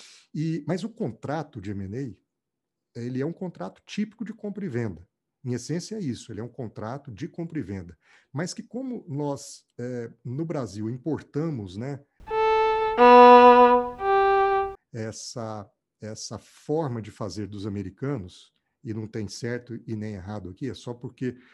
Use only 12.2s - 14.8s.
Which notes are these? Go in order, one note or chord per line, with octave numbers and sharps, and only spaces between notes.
A4
B3
G4